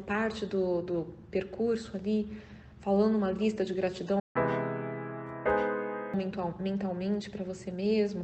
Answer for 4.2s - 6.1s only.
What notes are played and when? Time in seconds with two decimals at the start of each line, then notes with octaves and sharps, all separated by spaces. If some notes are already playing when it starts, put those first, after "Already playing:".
4.35 C3 E3 G#3 B3 E4
5.45 G#3 B3 D#4 G#4 C5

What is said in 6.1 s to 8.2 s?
mental, mentalmente para você mesmo,